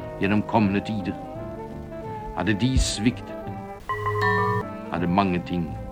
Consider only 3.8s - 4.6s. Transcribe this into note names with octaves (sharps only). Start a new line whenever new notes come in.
G#2
G#2
F#3 B5 C#6
A#2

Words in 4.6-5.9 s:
hadde mange ting